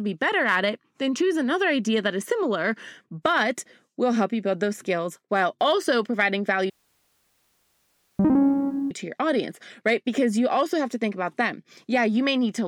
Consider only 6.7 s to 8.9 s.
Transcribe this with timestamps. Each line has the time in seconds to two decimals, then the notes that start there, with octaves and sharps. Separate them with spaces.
8.19 G3
8.24 D#4
8.30 C4
8.35 C#4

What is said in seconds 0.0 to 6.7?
to be better at it, then choose another idea that is similar, but will help you build those skills while also providing value